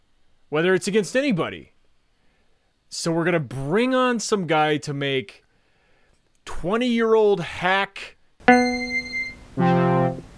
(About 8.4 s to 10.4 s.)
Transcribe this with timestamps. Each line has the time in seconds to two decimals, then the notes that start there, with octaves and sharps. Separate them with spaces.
8.48 B3 C7
9.57 C3 F3 C4